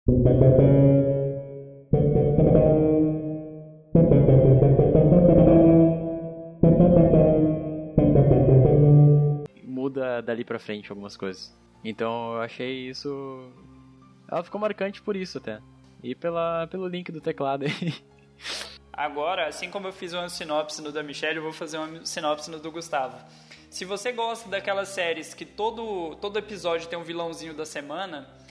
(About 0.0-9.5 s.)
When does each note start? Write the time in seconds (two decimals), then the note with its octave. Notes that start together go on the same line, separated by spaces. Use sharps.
0.08 B2
0.25 B2
0.41 C3
0.58 C#3
1.93 D3
2.15 D3
2.38 D#3
2.46 D3
2.55 D#3
3.95 E3
4.11 C#3
4.28 C3
4.45 C3
4.62 C#3
4.79 D3
4.95 D#3
5.12 F3
5.28 E3
5.38 D#3
5.47 E3
6.63 E3
6.80 F3
6.96 E3
7.13 D#3
7.98 D3
8.15 C#3
8.31 B2
8.48 C3
8.65 D3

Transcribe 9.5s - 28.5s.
muda dali pra frente algumas coisas. Então eu achei isso. Ela ficou marcante por isso até. E pela, pelo link do teclado aí. Agora, assim como eu fiz uma sinopse no da Michelle, eu vou fazer uma sinopse no do Gustavo. Se você gosta daquelas séries que todo, todo episódio tem um vilãozinho da semana,